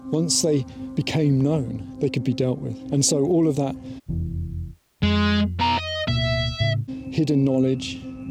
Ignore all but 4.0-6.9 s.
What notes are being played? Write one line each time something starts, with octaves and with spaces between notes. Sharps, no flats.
F1 E2 E3
F2 F3 G#3
B2 A#5
D#5
D1 B2 A#3 E5
A2 C#3